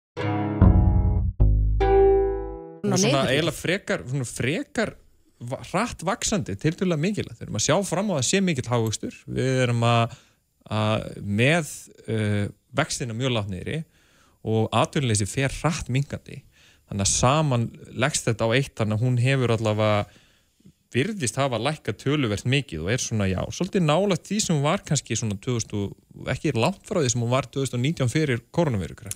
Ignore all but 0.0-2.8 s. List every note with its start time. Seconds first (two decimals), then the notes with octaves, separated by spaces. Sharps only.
0.17 G#2 C#3 E3
0.61 E1 A#1 F#2
1.40 G#1
1.80 E3 G4